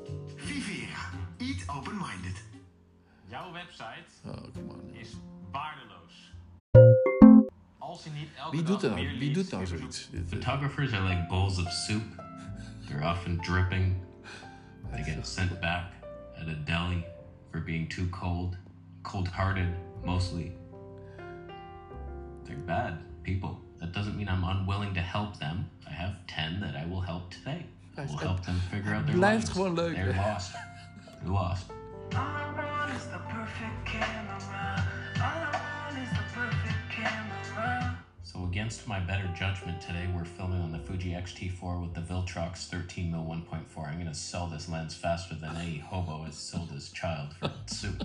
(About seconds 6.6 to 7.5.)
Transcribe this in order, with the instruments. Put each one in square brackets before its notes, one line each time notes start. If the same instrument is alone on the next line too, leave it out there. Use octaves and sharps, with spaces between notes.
[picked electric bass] A#2 [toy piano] C5
[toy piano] G4
[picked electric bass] A3 C4